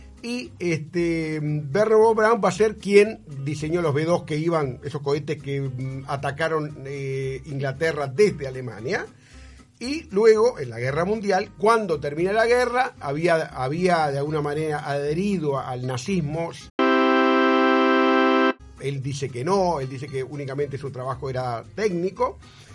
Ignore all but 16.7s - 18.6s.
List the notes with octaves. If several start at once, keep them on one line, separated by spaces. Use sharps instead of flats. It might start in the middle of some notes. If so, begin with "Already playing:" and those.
C4 E4 G4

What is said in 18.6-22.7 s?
Él dice que no, él dice que únicamente su trabajo era técnico.